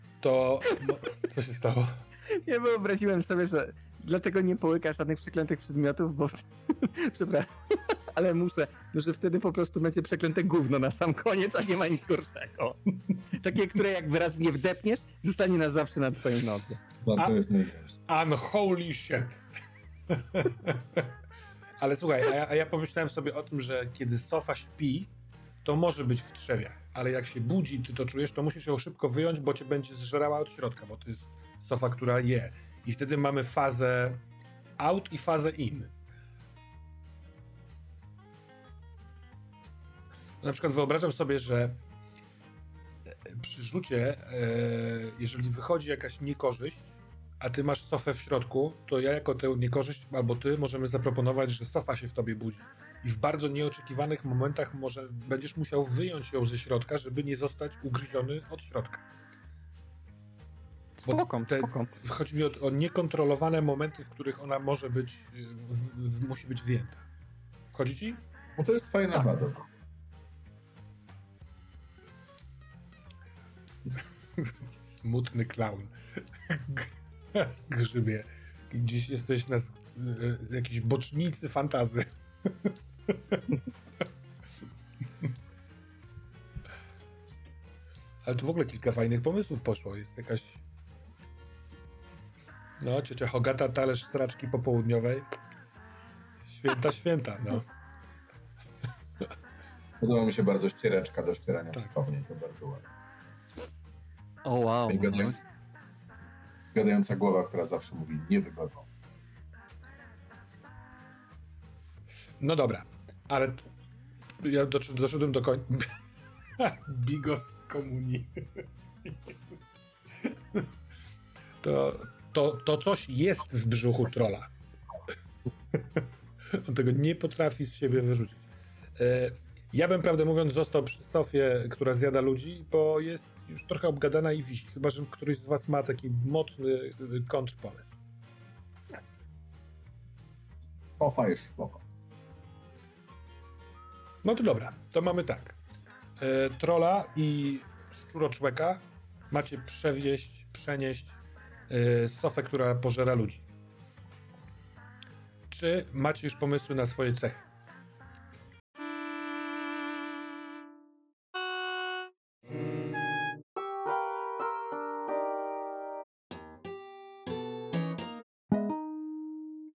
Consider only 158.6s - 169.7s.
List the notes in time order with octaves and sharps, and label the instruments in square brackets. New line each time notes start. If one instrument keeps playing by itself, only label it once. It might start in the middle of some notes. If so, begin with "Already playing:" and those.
[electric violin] D4 E4
[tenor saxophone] F#4
[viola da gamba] B2 D3 D#3
[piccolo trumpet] G#5
[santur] G4 C#6 E6
A#4 B4 F5 G5
A#4 C6 E6
D4
D#4 G4 D5 A#5
[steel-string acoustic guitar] D#2
G4
B2 A4
E3 C#4 D#4 A#4 C#5
A#3 D#4 A#4
[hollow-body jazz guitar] G#3 B3 D#5 E5
D#4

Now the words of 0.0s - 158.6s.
to... Co się stało? Ja wyobraziłem sobie, że dlatego nie połykasz żadnych przeklętych przedmiotów, bo... Przepraszam, ale muszę, że wtedy po prostu będzie przeklęte gówno na sam koniec, a nie ma nic gorszego. Takie, które jak wyraz nie wdepniesz, zostanie na zawsze na twoim nodze. No, to jest najgorsze. Unholy shit. ale słuchaj, a ja, a ja pomyślałem sobie o tym, że kiedy sofa śpi, to może być w trzewiach, ale jak się budzi, ty to czujesz, to musisz ją szybko wyjąć, bo cię będzie zżerała od środka, bo to jest sofa, która je. I wtedy mamy fazę out i fazę in. Na przykład wyobrażam sobie, że przy rzucie, e, jeżeli wychodzi jakaś niekorzyść, a ty masz sofę w środku, to ja jako tę niekorzyść, albo ty możemy zaproponować, że sofa się w tobie budzi. I w bardzo nieoczekiwanych momentach może będziesz musiał wyjąć ją ze środka, żeby nie zostać ugryziony od środka. Spoko, te, spoko. Chodzi mi o, o, niekontrolowane momenty, w których ona może być, w, w, musi być wyjęta. Wchodzi ci? Bo to jest fajna tak. wada. Smutny clown. Grzybie. Dziś jesteś na jakiejś bocznicy fantazy. Ale tu w ogóle kilka fajnych pomysłów poszło. Jest jakaś. No, ciocia Hogata, talerz straczki popołudniowej. Święta, święta, no. Podoba mi się bardzo ściereczka do ścierania tak. wspomnień, to bardzo ładne. O wow. Gadaj... Gadająca głowa, która zawsze mówi niewygodną. No dobra, ale ja doszedłem do końca. Bigos z komunii. To, to, to coś jest w brzuchu trola. On tego nie potrafi z siebie wyrzucić. Ja bym, prawdę mówiąc, został przy Sofie, która zjada ludzi, bo jest już trochę obgadana i wisi. Chyba, że któryś z was ma taki mocny y, kontrpomysł. Sofa jest spoko. No to dobra, to mamy tak. E, trola i szczuroczłeka macie przewieźć, przenieść e, sofę, która pożera ludzi. Czy macie już pomysły na swoje cechy?